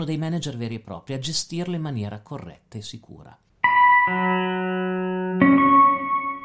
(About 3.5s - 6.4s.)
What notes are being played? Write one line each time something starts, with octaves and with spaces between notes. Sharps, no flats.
B5
F#3
C#4
C#6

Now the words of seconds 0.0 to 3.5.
dei manager veri e propri, a gestirle in maniera corretta e sicura.